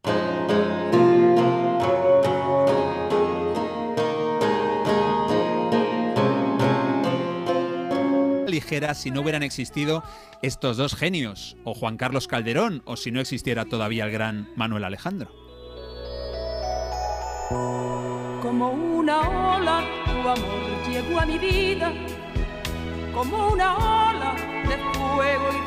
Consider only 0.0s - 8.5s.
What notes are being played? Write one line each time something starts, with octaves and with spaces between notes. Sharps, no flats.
F#2 F3 G#3 D#4
F#2 F3 G#3 D#4
C3 F3 A#3 F4
C3 F3 A#3 F4
F#2 C#3 F#3
F#2 C#3 F#3
F2 D#3 G#3 D#4 G#4
F2 D#3 G#3 D#4 G#4
D#3 A#3 D#4
D#3 A#3 D#4
D#2 D#3 G#3 D#4 G#4
D#2 D#3 G#3 D#4 G#4
F3 A#3 D#4 G#4
F3 A#3 D#4 G#4
C3 F3 G#3 C#4
C3 F3 G#3 C#4
F3 C4 F4
F3 C4 F4
G#2 F#3 C#4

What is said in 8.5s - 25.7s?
ligera si no hubieran existido estos dos genios? O Juan Carlos Calderón, o si no existiera todavía el gran Manuel Alejandro. Como una ola, tu amor llegó a mi vida, como una ola de fuego y